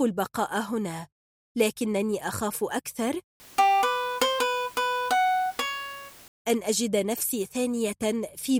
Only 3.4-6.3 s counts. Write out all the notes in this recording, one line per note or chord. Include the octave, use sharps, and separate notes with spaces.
G4
B4
C5
B4
B4
F#5
C#5